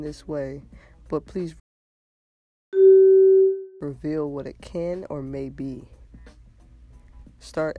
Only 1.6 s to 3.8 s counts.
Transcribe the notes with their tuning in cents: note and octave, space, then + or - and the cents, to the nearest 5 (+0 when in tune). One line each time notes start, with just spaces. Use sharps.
G4 -40